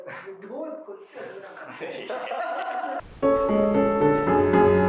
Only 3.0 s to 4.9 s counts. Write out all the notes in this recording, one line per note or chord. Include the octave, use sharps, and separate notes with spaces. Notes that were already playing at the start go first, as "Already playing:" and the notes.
C#4 A4 C#5
G#3 A4
C#4 A4
D3 A4
F#2 G#4
F#2 G#4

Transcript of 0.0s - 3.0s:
どうこっちはどうなんか。な